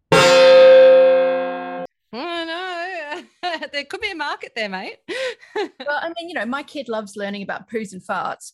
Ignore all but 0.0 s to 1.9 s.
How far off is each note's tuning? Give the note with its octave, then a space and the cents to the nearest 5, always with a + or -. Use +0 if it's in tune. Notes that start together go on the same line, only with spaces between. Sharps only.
F3 +45 C4 +0 A#4 -40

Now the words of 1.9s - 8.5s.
Oh no, there could be a market there, mate. well, I mean, you know, my kid loves learning about poos and farts,